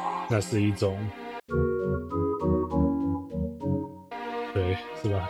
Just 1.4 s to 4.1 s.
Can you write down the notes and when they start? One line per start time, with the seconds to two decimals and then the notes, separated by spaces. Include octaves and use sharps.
1.51 D#2 C#3 E3 F#4 A#4
1.81 E2 C#3 F#3
2.11 F#2 E3 E4 G#4
2.41 E2 D#3 F#3 D#4 F#4
2.72 D#2 D#3 F#3 C#4 E4
3.02 F#2 E3
3.32 D#2 D#3 F#3
3.62 F#2 C#3 F#3 D#4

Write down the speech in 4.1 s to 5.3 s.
对，是吧？